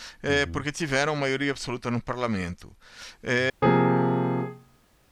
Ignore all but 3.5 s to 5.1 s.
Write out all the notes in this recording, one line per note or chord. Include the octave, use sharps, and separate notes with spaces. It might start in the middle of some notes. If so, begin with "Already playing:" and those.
C3 F3 A#3 G#4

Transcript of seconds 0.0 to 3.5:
é, porque tiveram maioria absoluta no parlamento.